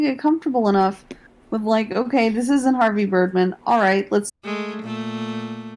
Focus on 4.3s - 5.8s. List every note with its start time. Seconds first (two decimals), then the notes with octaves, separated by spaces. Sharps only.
4.44 G#3 A3
4.82 A#2 A3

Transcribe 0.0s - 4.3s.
get comfortable enough with like okay this isn't harvey birdman all right let's